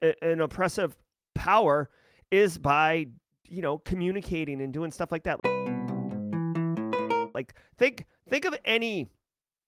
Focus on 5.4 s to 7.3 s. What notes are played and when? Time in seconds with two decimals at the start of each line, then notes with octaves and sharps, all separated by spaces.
5.44 C2 B4
5.66 B2
5.88 C2
6.11 G#2
6.33 E3
6.55 E3
6.77 A2
6.93 B4
6.98 A2
7.10 A#4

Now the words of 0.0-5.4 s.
an oppressive power is by you know, communicating and doing stuff like that.